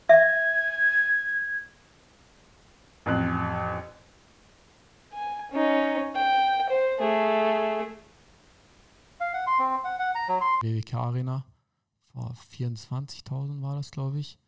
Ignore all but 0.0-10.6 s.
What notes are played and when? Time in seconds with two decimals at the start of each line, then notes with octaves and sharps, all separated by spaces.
0.09 E5 G#6
3.06 A1 F2 F#6
5.13 G#5
5.51 C#4 D#4
6.15 G5
6.69 C5
6.99 A3 G#4
9.20 F5
9.34 F#5
9.47 C6
9.59 C4
9.84 F#5
9.99 F#5
10.15 A#5
10.29 F#3
10.41 C6